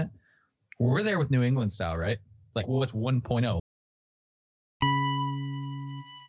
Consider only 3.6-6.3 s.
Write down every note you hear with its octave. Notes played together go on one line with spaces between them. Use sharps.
C#3 B5